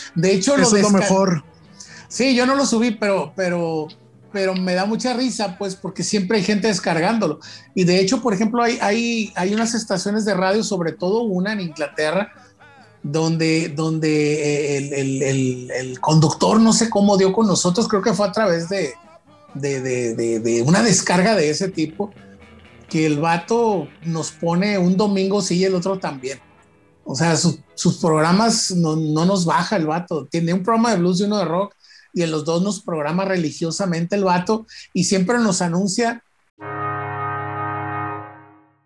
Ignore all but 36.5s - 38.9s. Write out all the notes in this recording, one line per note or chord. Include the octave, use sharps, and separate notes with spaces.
G#2 C#3 D#4